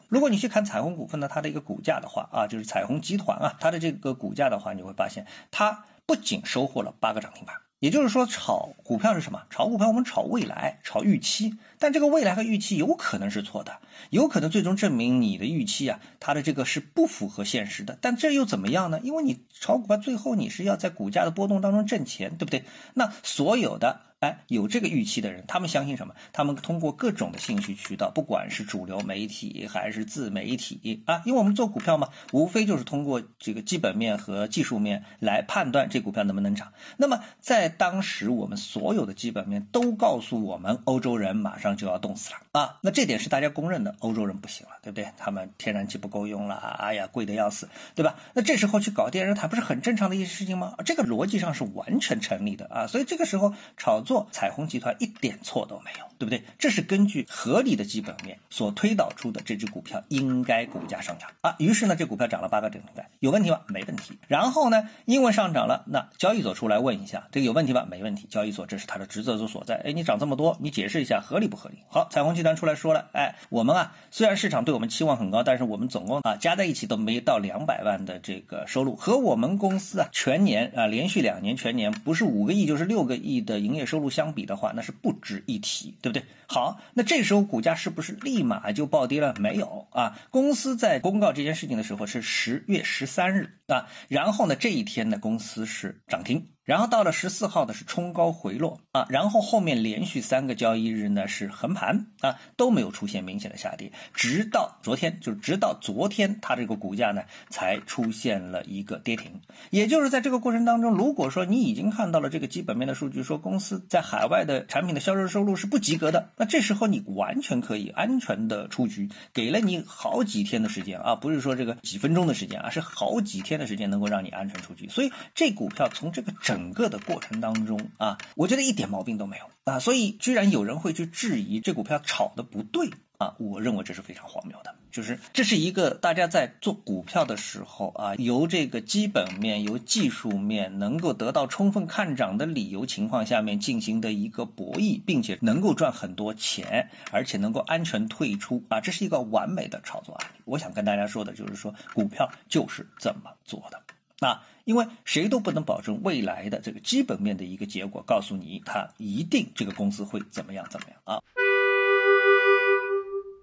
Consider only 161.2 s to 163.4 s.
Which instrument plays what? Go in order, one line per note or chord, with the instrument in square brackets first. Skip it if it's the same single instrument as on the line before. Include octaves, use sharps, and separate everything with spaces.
[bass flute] G4 [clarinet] B4